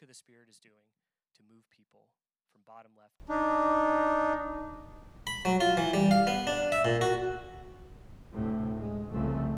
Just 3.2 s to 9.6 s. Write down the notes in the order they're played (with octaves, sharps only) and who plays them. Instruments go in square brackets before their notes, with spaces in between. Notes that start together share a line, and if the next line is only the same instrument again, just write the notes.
[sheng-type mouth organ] D4 D#4
[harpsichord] B5
F#3
F4
E3
G3
F5
B3
D4
E5
A#2
F#4
[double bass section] D2 A2 C3
G#3
F1 C2 F2 C#3 A3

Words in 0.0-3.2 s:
of the Spirit is doing to move people from bottom left